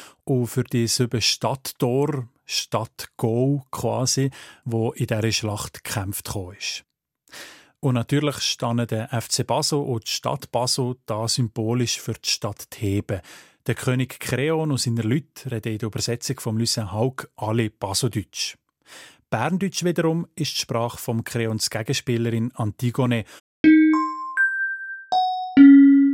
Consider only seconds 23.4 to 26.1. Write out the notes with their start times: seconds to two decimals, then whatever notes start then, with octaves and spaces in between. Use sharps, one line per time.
23.64 D#4
23.93 C6
24.37 G6
25.12 F#5
25.57 C#4